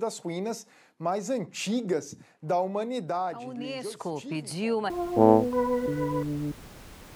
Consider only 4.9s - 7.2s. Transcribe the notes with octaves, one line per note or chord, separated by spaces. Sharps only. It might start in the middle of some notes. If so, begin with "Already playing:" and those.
Already playing: F4
A2 B3
B4
D3